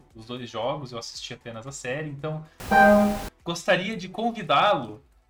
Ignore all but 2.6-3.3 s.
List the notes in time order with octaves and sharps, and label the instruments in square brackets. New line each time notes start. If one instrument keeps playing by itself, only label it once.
[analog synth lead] G#3 [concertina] G5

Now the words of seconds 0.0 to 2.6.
os dois jogos, eu assisti apenas a série. Então,